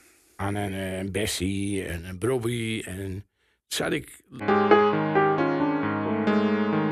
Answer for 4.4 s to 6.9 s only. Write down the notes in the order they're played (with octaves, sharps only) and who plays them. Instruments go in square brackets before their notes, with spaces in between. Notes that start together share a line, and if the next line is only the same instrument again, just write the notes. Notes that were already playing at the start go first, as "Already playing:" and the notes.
Already playing: [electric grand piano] G#2 C#4
[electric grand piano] G#3 [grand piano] G4
[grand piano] G#4
[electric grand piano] D#3
[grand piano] G4
[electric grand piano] C#4 [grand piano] F4
[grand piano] D4
[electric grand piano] G#2
[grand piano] A3
[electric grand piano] G#3 [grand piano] A3
[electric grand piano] D#3